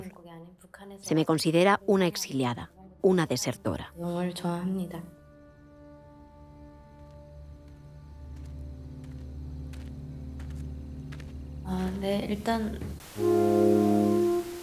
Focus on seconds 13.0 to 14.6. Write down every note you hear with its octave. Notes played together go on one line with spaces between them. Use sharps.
G#2 F4